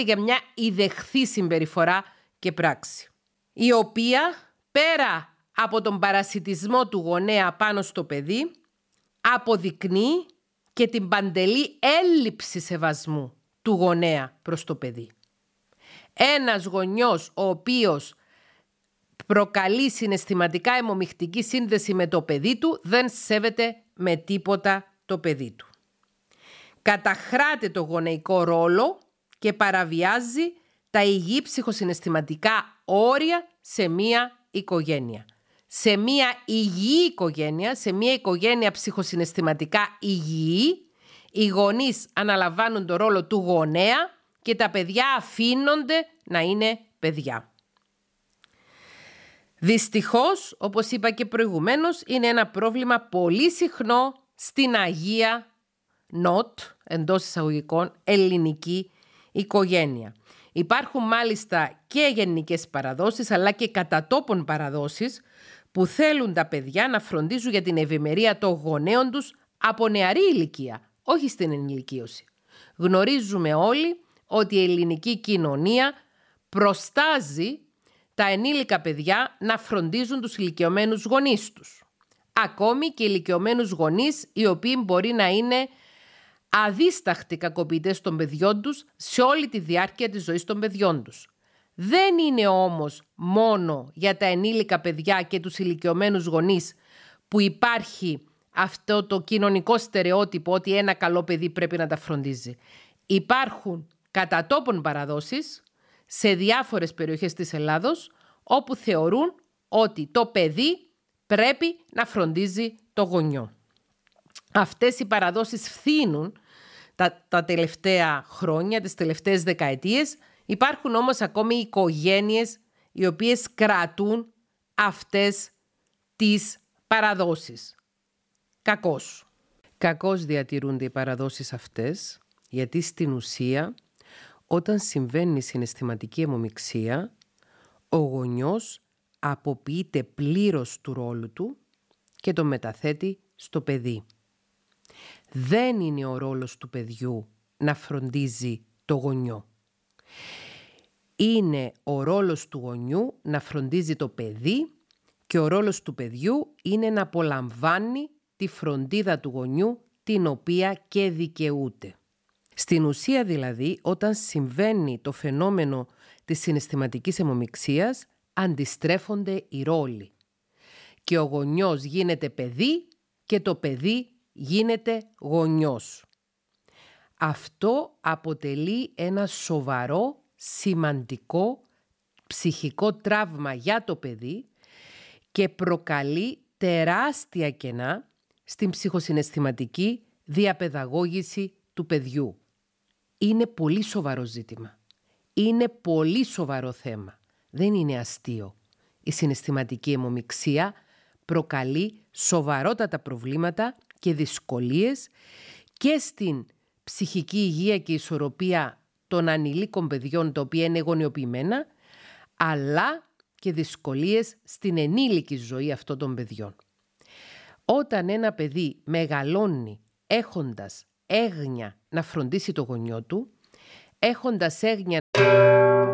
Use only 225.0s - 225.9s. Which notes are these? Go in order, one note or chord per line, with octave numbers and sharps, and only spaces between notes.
B2 G3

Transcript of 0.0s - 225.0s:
για μια ιδεχθή συμπεριφορά και πράξη, η οποία πέρα από τον παρασιτισμό του γονέα πάνω στο παιδί, αποδεικνύει και την παντελή έλλειψη σεβασμού του γονέα προς το παιδί. Ένας γονιός ο οποίος προκαλεί συναισθηματικά αιμομιχτική σύνδεση με το παιδί του δεν σέβεται με τίποτα το παιδί του. Καταχράται το γονεϊκό ρόλο και παραβιάζει τα υγιή ψυχοσυναισθηματικά όρια σε μία οικογένεια. Σε μία υγιή οικογένεια, σε μία οικογένεια ψυχοσυναισθηματικά υγιή, οι γονείς αναλαμβάνουν το ρόλο του γονέα και τα παιδιά αφήνονται να είναι παιδιά. Δυστυχώς, όπως είπα και προηγουμένως, είναι ένα πρόβλημα πολύ συχνό στην Αγία Νότ, εντός εισαγωγικών, ελληνική οικογένεια. Υπάρχουν μάλιστα και γενικές παραδόσεις, αλλά και κατατόπων παραδόσεις, που θέλουν τα παιδιά να φροντίζουν για την ευημερία των γονέων τους από νεαρή ηλικία, όχι στην ενηλικίωση. Γνωρίζουμε όλοι ότι η ελληνική κοινωνία προστάζει τα ενήλικα παιδιά να φροντίζουν τους ηλικιωμένους γονείς τους. Ακόμη και ηλικιωμένους γονείς οι οποίοι μπορεί να είναι αδίσταχτοι κακοποιητές των παιδιών τους σε όλη τη διάρκεια της ζωής των παιδιών τους. Δεν είναι όμως μόνο για τα ενήλικα παιδιά και τους ηλικιωμένους γονείς που υπάρχει αυτό το κοινωνικό στερεότυπο ότι ένα καλό παιδί πρέπει να τα φροντίζει. Υπάρχουν κατά τόπον παραδόσεις σε διάφορες περιοχές της Ελλάδος όπου θεωρούν ότι το παιδί πρέπει να φροντίζει το γονιό. Αυτές οι παραδόσεις φθήνουν τα, τα τελευταία χρόνια, τις τελευταίες δεκαετίες. Υπάρχουν όμως ακόμη οικογένειες οι οποίες κρατούν αυτές τις παραδόσεις. Κακός. Κακώς διατηρούνται οι παραδόσεις αυτές, γιατί στην ουσία όταν συμβαίνει συναισθηματική αιμομιξία, ο γονιός αποποιείται πλήρως του ρόλου του και το μεταθέτει στο παιδί. Δεν είναι ο ρόλος του παιδιού να φροντίζει το γονιό. Είναι ο ρόλος του γονιού να φροντίζει το παιδί και ο ρόλος του παιδιού είναι να απολαμβάνει τη φροντίδα του γονιού την οποία και δικαιούται. Στην ουσία δηλαδή, όταν συμβαίνει το φαινόμενο της συναισθηματικής αιμομιξίας, αντιστρέφονται οι ρόλοι. Και ο γονιός γίνεται παιδί και το παιδί γίνεται γονιός. Αυτό αποτελεί ένα σοβαρό, σημαντικό, ψυχικό τραύμα για το παιδί και προκαλεί τεράστια κενά στην ψυχοσυναισθηματική διαπαιδαγώγηση του παιδιού. Είναι πολύ σοβαρό ζήτημα. Είναι πολύ σοβαρό θέμα. Δεν είναι αστείο. Η συναισθηματική αιμομιξία προκαλεί σοβαρότατα προβλήματα και δυσκολίες και στην ψυχική υγεία και ισορροπία των ανηλίκων παιδιών τα οποία είναι γονιοποιημένα, αλλά και δυσκολίες στην ενήλικη ζωή αυτών των παιδιών. Όταν ένα παιδί μεγαλώνει έχοντας έγνοια να φροντίσει το γονιό του, έχοντας έγνοια